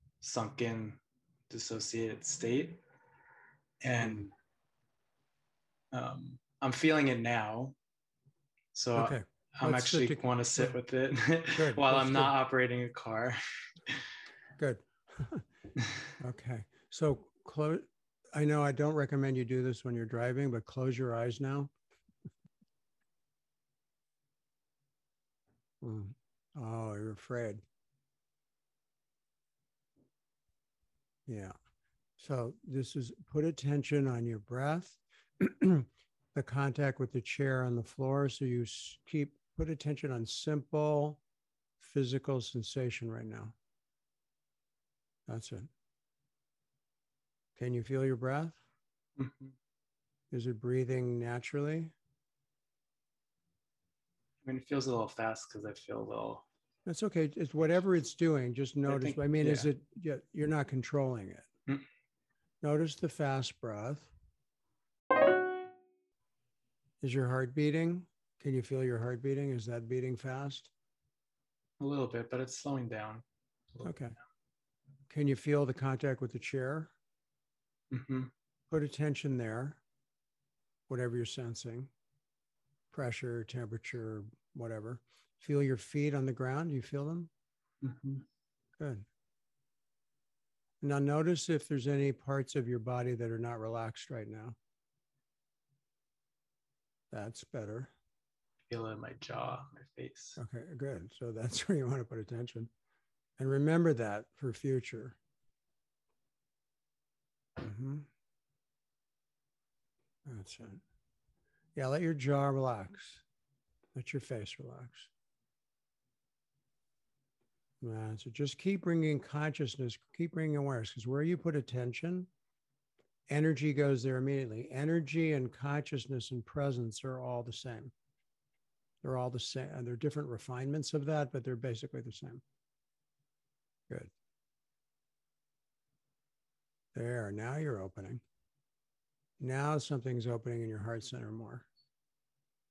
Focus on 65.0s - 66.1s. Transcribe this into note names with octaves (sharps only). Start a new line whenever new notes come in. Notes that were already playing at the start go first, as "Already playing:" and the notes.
C5
D#5
C#5
F#4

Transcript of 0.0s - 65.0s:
sunken, dissociated state, and um, I'm feeling it now. So okay. I'm Let's actually want to sit with it while Let's I'm not operating a car. good. okay. So close. I know I don't recommend you do this when you're driving, but close your eyes now. Mm. Oh, you're afraid. Yeah. So this is put attention on your breath, the contact with the chair on the floor. So you keep put attention on simple physical sensation right now. That's it. Can you feel your breath? Mm-hmm. Is it breathing naturally? I mean, it feels a little fast because I feel a little. That's okay. It's whatever it's doing. Just notice. I, think, I mean, yeah. is it? You're not controlling it. Mm-hmm. Notice the fast breath.